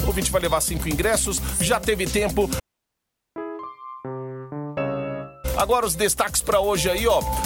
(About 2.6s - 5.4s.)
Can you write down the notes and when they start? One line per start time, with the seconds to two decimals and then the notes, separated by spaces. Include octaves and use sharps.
3.36 E4 G#4
3.59 C6 D6
4.04 C3
4.52 D3
4.77 C2 C#3 C#5 D#5 E6 E7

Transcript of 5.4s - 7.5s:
Agora os destaques pra hoje aí, ó.